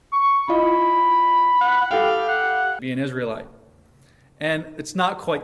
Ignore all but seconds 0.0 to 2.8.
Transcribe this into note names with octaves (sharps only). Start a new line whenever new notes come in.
C#6
E4 F4 D#5 B5
F#5
G4 A4 F5 G5
F#5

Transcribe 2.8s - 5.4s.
be an Israelite. And it's not quite